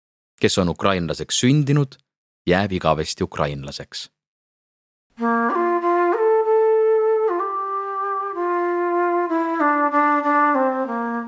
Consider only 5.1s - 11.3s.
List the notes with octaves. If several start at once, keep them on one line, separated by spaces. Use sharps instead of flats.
A#3
G4
F4
F4
A#4
A4
A4
F4
G4
F4
E4
D4
D4
D4
C4
A#3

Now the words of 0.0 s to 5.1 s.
kes on ukrainlaseks sündinud, jääb igavesti ukrainlaseks.